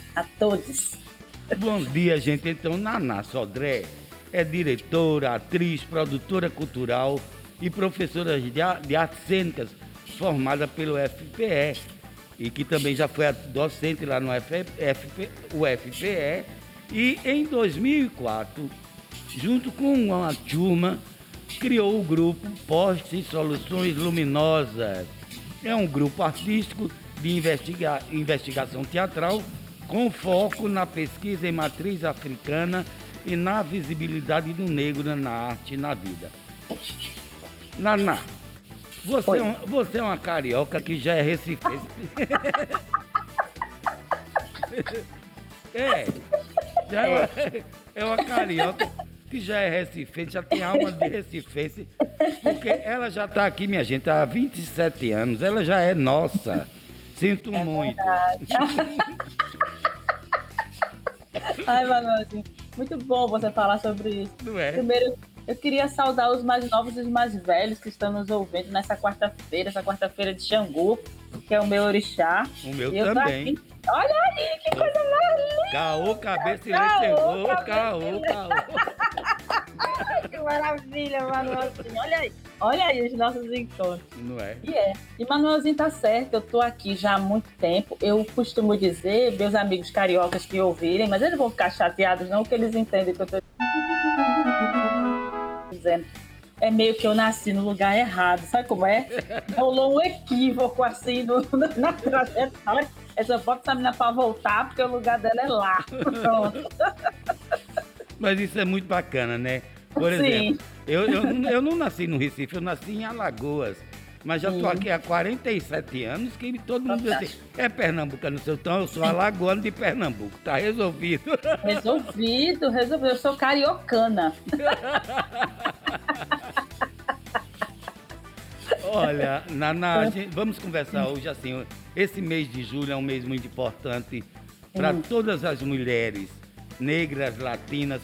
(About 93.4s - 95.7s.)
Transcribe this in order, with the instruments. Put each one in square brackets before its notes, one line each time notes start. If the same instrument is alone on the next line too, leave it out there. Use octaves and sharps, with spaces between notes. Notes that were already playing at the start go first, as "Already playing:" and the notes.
[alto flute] B3 [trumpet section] F#5 A5
[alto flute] D#4
[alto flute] E4 [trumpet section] F#5 A5
[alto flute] D#4
[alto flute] C#4 [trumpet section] E5 G#5
[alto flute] B3
D#4
[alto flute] B3 [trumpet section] D#5 F#5
[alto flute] A3
[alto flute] B3 [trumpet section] C#5 E5
[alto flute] A3
B3
[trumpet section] G#4 B4
E4 G#4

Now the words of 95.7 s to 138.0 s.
dizendo é meio que eu nasci no lugar errado. Sabe como é? Rolou um equívoco assim no, na trajetória. Essa foto essa menina para voltar, porque o lugar dela é lá. Pronto. Mas isso é muito bacana, né? Por exemplo, eu, eu, eu não nasci no Recife, eu nasci em Alagoas. Mas já estou aqui há 47 anos que todo mundo diz assim, é pernambucano seu então eu sou alagoano de Pernambuco. Tá resolvido. Resolvido, resolvido. Eu sou cariocana. Olha, Naná, vamos conversar hoje assim. Esse mês de julho é um mês muito importante para todas as mulheres negras, latinas,